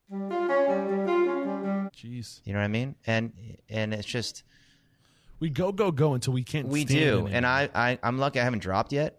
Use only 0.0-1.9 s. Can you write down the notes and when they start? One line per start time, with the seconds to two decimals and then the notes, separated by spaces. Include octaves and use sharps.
0.10 G3
0.30 F4
0.49 C#4
0.67 G3
0.87 G3
1.06 F4
1.25 C#4
1.44 G3
1.63 G3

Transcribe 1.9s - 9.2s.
Jeez, You know what I mean? And and it's just we go go go until we can't. we do. anymore. And I, I I'm lucky I haven't dropped yet.